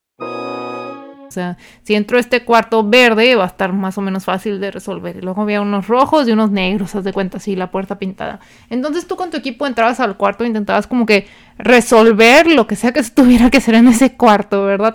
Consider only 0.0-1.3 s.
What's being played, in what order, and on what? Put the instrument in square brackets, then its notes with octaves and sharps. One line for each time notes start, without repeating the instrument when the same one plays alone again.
[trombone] B2 [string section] C#4 [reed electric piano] E4 A#4 C5 [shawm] D#6